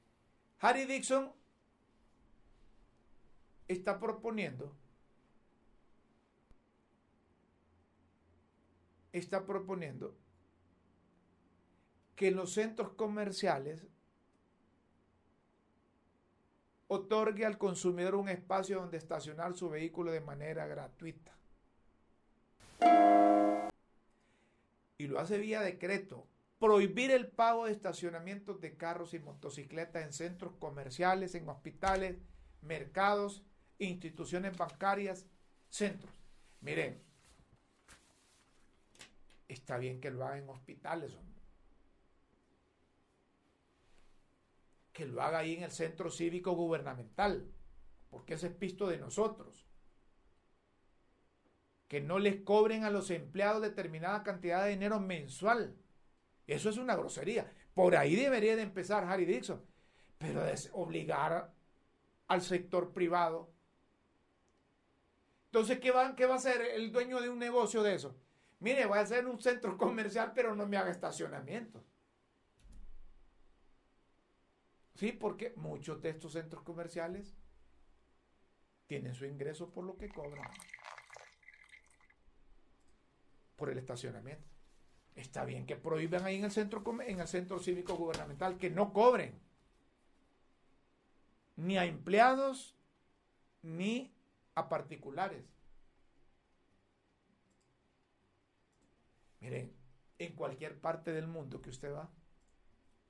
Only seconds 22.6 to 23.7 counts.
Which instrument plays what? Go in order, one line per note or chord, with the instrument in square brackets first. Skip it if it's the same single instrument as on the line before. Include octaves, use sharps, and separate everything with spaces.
[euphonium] G#2 [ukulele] E4 F5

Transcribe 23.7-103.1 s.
Y lo hace vía decreto. Prohibir el pago de estacionamientos de carros y motocicletas en centros comerciales, en hospitales, mercados, instituciones bancarias, centros. Miren, está bien que lo haga en hospitales, que lo haga ahí en el centro cívico gubernamental, porque ese es pisto de nosotros. Que no les cobren a los empleados determinada cantidad de dinero mensual. Eso es una grosería. Por ahí debería de empezar Harry Dixon. Pero es obligar al sector privado. Entonces, ¿qué va, ¿qué va a hacer el dueño de un negocio de eso? Mire, voy a hacer un centro comercial, pero no me haga estacionamiento. Sí, porque muchos de estos centros comerciales tienen su ingreso por lo que cobran. Por el estacionamiento. Está bien que prohíban ahí en el centro, en el centro cívico gubernamental que no cobren ni a empleados ni a particulares. Miren, en cualquier parte del mundo que usted va,